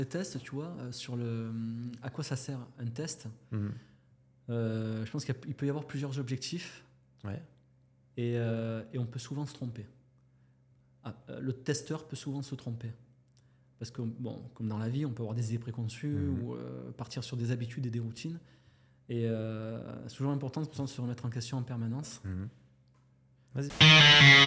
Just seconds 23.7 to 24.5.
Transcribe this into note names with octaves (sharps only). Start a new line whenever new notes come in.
D#3
D3
C#3